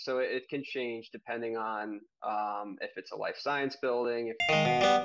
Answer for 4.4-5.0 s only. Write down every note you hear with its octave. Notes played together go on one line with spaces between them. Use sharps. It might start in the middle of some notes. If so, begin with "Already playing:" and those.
Already playing: F5
D#3 G#3
B2
G3 B3